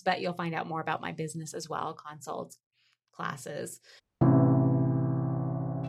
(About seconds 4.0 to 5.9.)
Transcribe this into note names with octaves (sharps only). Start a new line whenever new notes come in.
A1 C3 E3